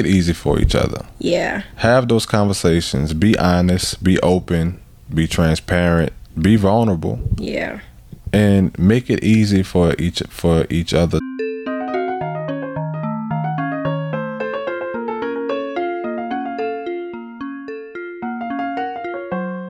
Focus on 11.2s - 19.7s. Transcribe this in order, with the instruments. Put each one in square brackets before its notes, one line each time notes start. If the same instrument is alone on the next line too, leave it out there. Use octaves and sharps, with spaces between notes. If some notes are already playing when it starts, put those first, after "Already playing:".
Already playing: [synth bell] C4
A4
[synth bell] C4 [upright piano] D#5
[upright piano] F#5
D#5
[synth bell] F#4 [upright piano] F5
[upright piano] F#5
[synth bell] D#3 [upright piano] F5
[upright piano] D#5
[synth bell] C#4 [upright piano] C#5
[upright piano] C5
[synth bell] D#3
[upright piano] D#5
[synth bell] A3
[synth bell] D#3 [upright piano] F5
[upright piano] F#5
[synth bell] C#4 [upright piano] F5
[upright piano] D#5
[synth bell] D#3 [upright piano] C#5
[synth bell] A3 [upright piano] C5
[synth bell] A4 [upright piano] C5
[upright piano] C#5
[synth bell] F4 [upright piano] C5
[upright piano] C5
[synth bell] A#3 [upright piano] A#4
[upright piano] A4
[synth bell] C#4 [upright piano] A#4
[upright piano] A#4
[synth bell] A4 [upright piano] C#5
[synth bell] F4 [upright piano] F5
[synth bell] A#3 [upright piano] D#5
[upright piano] F5
[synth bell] C#4 [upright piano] F#5
[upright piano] F5
[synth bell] A4 [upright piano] F5
[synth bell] F4
A#3
C#4
A4
F4
[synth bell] A#3 [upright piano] F#5
[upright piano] F5
[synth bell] C#4
[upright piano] F5
[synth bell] A#4 [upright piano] F#5
[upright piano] F5
[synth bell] F4
[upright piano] C#5
[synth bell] F#3 [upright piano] C5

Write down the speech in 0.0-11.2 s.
it easy for each other. yeah Have those conversations. Be honest. Be open. Be transparent. Be vulnerable, yeah and make it easy for each for each other